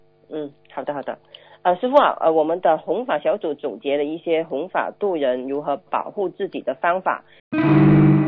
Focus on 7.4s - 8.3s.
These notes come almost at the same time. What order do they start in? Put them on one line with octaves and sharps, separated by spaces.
D#4 E4 D3 G3